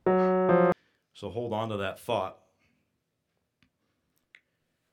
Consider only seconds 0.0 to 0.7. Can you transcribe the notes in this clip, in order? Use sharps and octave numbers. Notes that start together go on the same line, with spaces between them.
F#3
F3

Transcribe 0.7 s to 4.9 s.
So hold on to that thought.